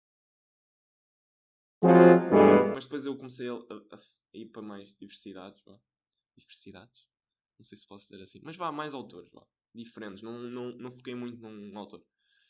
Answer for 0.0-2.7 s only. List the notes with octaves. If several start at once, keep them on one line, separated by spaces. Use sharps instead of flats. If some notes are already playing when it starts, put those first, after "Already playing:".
F3 F#3 G#3 C4 F4 F#4
G2 B2 E3 G#3 A3